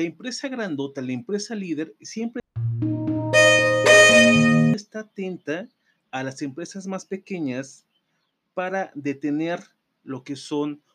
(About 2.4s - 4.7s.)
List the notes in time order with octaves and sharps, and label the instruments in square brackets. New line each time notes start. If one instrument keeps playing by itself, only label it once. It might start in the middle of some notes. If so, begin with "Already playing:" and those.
[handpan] A#2
D#4
D#4
[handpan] C5 [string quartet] D#5
[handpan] C5
[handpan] G#4 [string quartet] D#5
[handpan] A#3
D#3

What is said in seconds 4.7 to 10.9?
está atenta a las empresas más pequeñas para detener lo que son